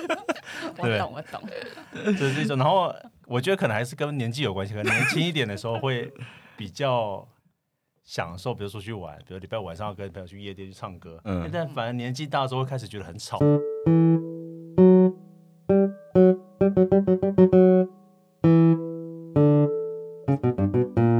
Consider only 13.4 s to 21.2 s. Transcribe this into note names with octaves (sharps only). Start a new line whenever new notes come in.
D3
E3
F#3
G3
F#3
G3
F#3
G3
F#3
G3
F#3
F#3
E3
D3
C#3
B2
G2
B2
A#2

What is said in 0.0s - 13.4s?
对 我懂，我懂。这是一种。然后我觉得可能还是跟年纪有关系，可能年轻一点的时候会比较享受，比如说去玩，比如礼拜晚上要跟朋友去夜店去唱歌。嗯嗯，但反而年纪大之后会开始觉得很吵。